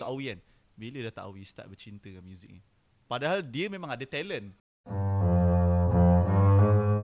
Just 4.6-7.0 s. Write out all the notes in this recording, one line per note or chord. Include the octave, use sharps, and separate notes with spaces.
G2
F2
F2
G2
G#2